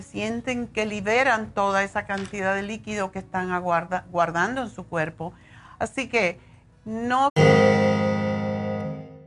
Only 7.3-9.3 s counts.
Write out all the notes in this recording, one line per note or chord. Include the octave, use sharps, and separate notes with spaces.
F2 G#2 D#3